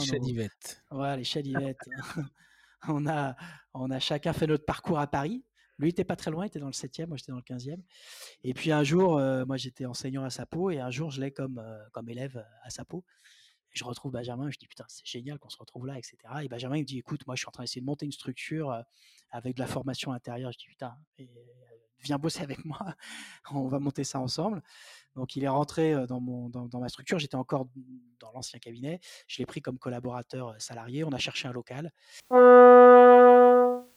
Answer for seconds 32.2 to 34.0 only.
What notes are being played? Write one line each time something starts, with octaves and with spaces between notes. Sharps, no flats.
B3